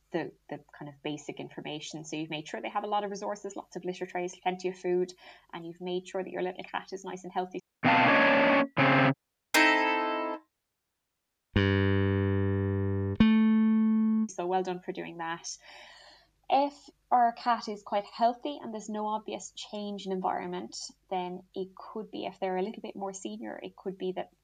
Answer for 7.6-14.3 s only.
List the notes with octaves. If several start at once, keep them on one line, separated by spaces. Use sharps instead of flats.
B2 C4 F5 A5
A#3 C#4 D4 C#5 D#5
C#3 C4 G#4
C4 D#4 E4 A4
G2
A3